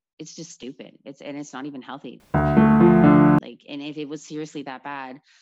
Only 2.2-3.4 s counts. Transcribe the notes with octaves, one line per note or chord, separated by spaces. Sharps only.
D2
A3
F3
D3